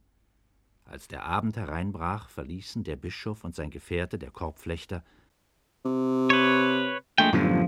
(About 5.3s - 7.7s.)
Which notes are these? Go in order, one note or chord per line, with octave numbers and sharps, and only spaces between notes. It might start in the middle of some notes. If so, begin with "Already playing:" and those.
C3
B4 C#5
A#1 G#3 A3 G5
G1 F#2 A2 D3 F3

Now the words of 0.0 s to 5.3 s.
Als der Abend hereinbrach, verließen der Bischof und sein Gefährte, der Korbflechter,